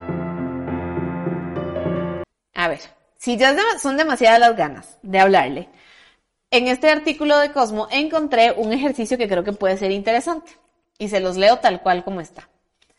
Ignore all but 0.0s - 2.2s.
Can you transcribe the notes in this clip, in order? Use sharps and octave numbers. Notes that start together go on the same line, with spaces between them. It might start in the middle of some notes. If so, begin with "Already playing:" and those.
Already playing: F2 E5
F3
C3
F2
F3
F3
F3 D5
C#5
F3
D5